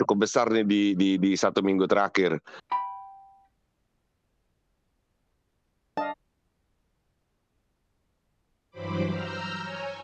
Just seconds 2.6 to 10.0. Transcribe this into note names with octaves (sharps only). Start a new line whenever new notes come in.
G5 B5
D4 D#5 F5 A5
G2 E3 F#3 C5 B5 D6
A#5 E6 F6 G6
C#5 G#5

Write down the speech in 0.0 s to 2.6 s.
cukup besar nih di di di satu minggu terakhir.